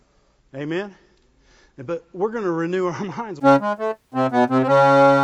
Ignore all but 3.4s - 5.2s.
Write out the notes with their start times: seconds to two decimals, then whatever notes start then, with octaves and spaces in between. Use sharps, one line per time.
3.43 C#3 C#4
3.60 G#3
3.79 A3
4.14 C3 C4
4.32 B2 B3
4.50 C3 C4
4.62 C4
4.67 C#3 C#4